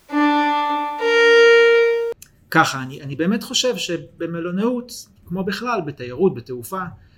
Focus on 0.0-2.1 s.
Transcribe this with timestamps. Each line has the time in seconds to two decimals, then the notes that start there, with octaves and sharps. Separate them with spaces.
0.11 D4
1.01 A#4